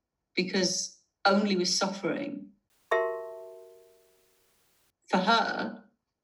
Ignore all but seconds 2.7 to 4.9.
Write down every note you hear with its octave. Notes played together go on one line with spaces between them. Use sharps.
F#4 G4 A#4 E5 A5 C6